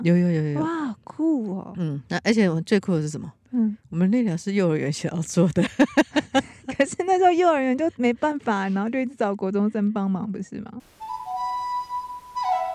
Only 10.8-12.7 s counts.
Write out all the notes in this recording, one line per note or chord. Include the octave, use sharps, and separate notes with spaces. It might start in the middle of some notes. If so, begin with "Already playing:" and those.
A5
B5
F#5
B5
B5
F#5
E5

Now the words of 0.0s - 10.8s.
有有有有，哇，酷哦！嗯，那而且我们最酷的是什么？嗯，我们猎鸟是幼儿园想要做的。可是那时候幼儿园就没办法，然后就一直找国中生帮忙，不是吗？